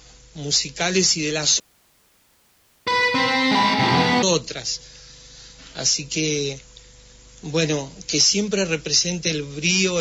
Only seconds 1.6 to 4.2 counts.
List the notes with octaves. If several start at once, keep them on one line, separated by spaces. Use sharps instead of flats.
B4
C4
G#3 B5
C3 F3
B3 B4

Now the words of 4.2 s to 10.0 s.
otras. Así que, bueno, que siempre represente el brío,